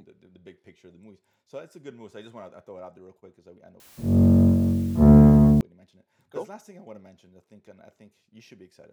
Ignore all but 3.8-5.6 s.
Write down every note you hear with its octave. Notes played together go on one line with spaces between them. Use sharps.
F#1
D2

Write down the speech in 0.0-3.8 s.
The, the, the big picture of the movies. So it's a good move. So I just want to throw it out there real quick because I, I know